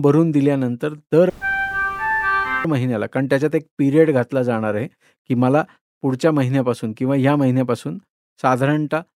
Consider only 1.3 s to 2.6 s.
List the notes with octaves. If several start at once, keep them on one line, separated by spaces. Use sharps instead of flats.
G5
G4
A5
G4
C4